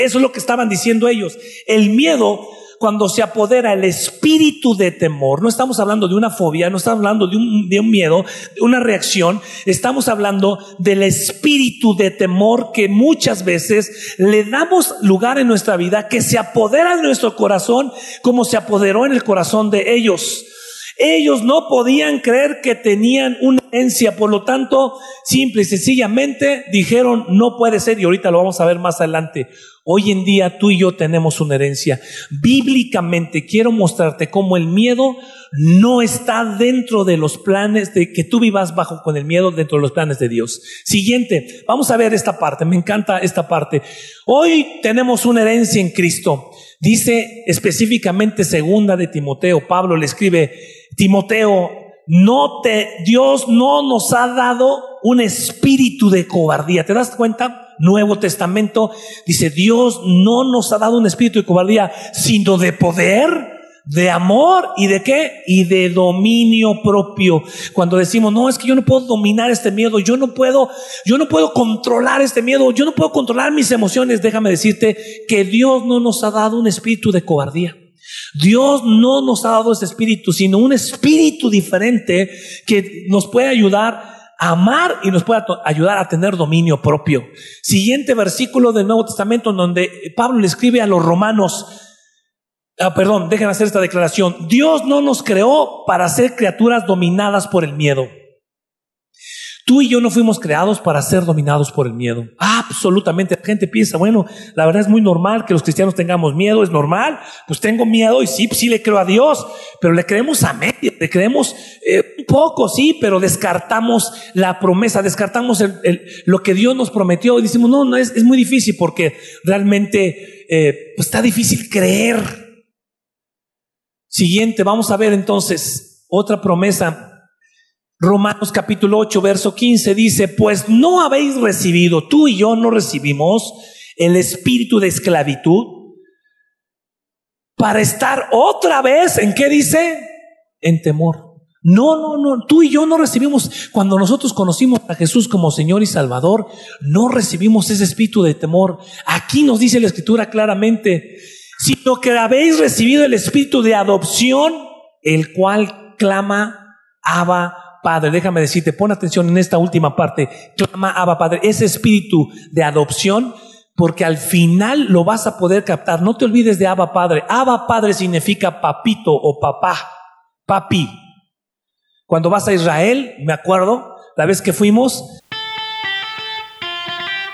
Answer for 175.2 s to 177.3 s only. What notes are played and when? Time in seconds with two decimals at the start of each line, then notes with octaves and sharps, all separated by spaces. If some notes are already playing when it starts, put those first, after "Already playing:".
175.32 A4
175.58 A4
175.85 G4
176.02 A4
176.19 A4
176.62 F4
176.89 F4
177.00 F4
177.07 G4